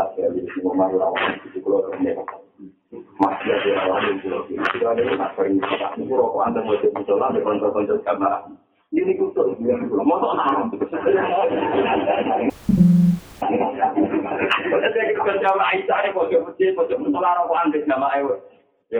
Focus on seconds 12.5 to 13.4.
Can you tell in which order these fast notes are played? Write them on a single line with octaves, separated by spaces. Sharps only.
G#3 G3 F3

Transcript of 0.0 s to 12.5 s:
tak saya di semua malu lawan itu pulau kerja. Masih ada yang pulau ini. Kita ada yang tak sering. Anda mau jadi musola di konco-konco kamar. Ini pulau. Motor